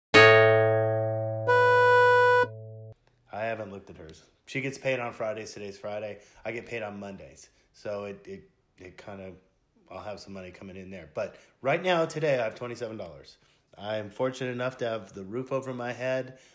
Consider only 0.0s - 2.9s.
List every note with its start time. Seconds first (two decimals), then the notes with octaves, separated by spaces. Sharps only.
0.14 A2 C#5 D#5
1.48 B4